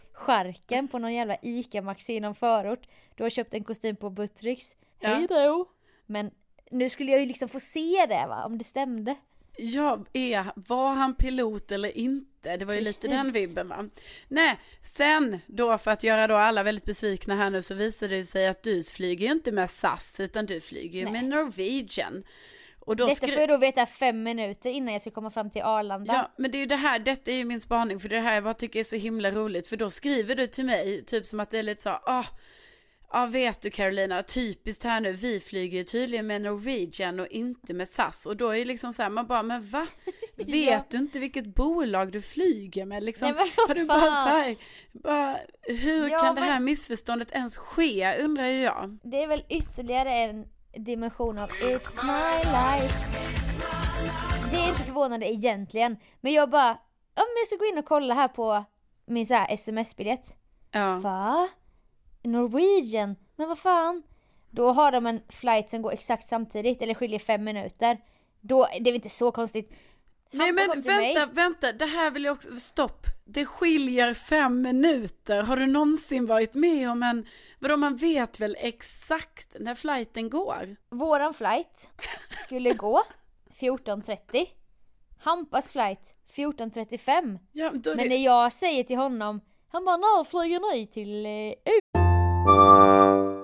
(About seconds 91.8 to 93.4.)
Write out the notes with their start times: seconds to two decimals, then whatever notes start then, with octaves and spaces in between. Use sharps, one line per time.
91.95 F2 A5
92.46 G2 D6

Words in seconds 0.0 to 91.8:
skärken på någon jävla ICA Maxi i någon förort. Du har köpt en kostym på Buttricks. Ja. Hej då! Men nu skulle jag ju liksom få se det va, om det stämde. Ja, är, var han pilot eller inte? Det var ju lite den Precis. vibben va? Nej, sen då för att göra då alla väldigt besvikna här nu så visade det sig att du flyger ju inte med SAS utan du flyger ju Nej. med Norwegian. Och då Detta får jag då veta fem minuter innan jag ska komma fram till Arlanda. Ja, men det är ju det här, detta är ju min spaning, för det här jag bara tycker är så himla roligt, för då skriver du till mig, typ som att det är lite så, ah, Ja, vet du Carolina, typiskt här nu, vi flyger ju tydligen med Norwegian och inte med SAS. Och då är det liksom så här, man bara, men va? Vet Ja. du inte vilket bolag du flyger med liksom? Nej, men Har du bara så här, bara, hur Ja, kan det men- här missförståndet ens ske, undrar ju jag. Det är väl ytterligare en dimension av It's my life. Det är inte förvånande egentligen. Men jag bara, men jag ska gå in och kolla här på min så här sms-biljett. Ja. Va? Norwegian? Men vad fan? Då har de en flight som går exakt samtidigt, eller skiljer fem minuter. Då, det är väl inte så konstigt. Nej men till mig. vänta, vänta, det här vill jag också, stopp. Det skiljer fem minuter. Har du någonsin varit med om en, vadå man vet väl exakt när flighten går? Våran flight skulle gå 14.30. Hampas flight 14.35. Ja, Men det, när jag säger till honom, han bara när flyger ni till eh,